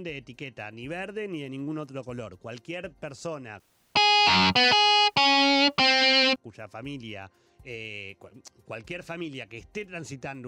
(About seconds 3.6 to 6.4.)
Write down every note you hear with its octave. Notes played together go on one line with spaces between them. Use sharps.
G#4
F#2
B3
G#4
C#4
C4